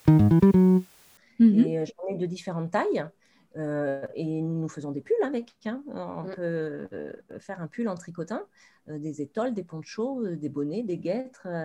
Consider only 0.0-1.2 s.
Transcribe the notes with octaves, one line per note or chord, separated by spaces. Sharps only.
D#3
G#2
E3
G3
F#3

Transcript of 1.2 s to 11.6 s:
mhm. et j'en ai de différentes tailles et nous faisons des pulls avec. Hein. On mm. peut faire un pull en tricotin, des étoiles, des ponchos, des bonnets, des guêtres,